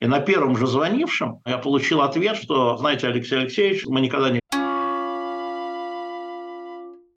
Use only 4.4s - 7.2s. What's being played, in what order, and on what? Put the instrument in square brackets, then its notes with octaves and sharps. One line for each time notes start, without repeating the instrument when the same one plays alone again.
[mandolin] C#4 [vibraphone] F4 D6 [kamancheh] F5 B5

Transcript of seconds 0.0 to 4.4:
И на первом же звонившем я получил ответ, что, знаете, Алексей Алексеевич, мы никогда не